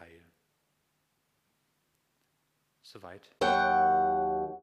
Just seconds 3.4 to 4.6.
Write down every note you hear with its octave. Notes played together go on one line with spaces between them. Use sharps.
D#2 F#3 F#5 G5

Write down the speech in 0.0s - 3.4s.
Heil. Soweit